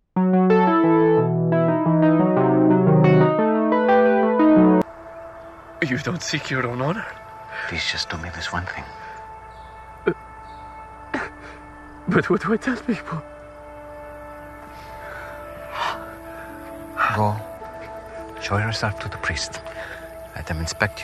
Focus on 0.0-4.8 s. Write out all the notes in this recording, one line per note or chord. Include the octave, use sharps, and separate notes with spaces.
F#3
F#3
A4
E4
E3
E3
B2
B2
E4
D#4
E3
D#4
F#3
C3
C3
F#3
D#3
F#4
D#4
A3
A3
B4
G4
B4
A3
D#4
F#3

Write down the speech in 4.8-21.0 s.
You don't seek your own honor. Please just do me this one thing. But what do I tell people? Go. Show yourself to the priest. Let them inspect